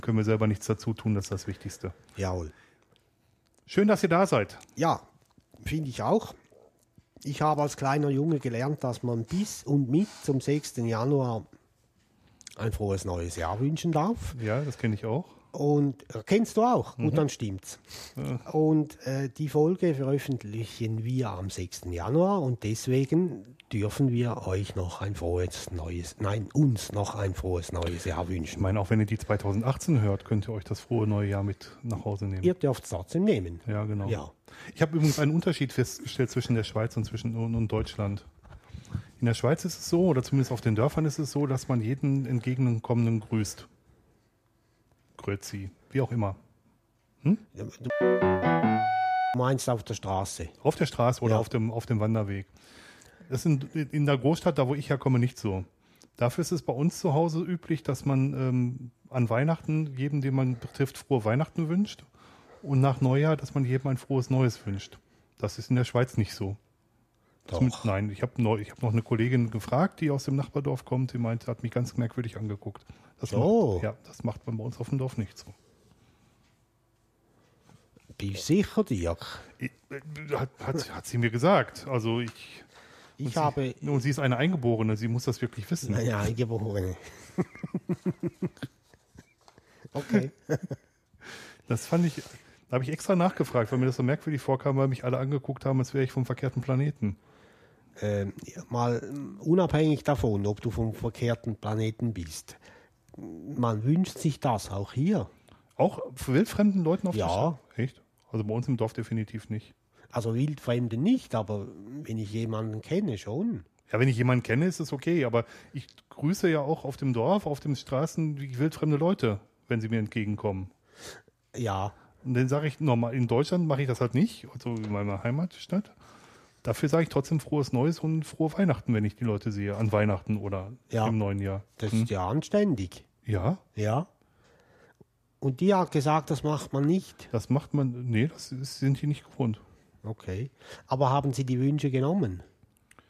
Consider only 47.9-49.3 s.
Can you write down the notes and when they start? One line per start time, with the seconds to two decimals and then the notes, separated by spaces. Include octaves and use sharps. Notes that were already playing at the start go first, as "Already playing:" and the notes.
Already playing: D5
48.01 F#3 B3
48.21 F#2
48.42 E3 B3
48.63 A2 F#5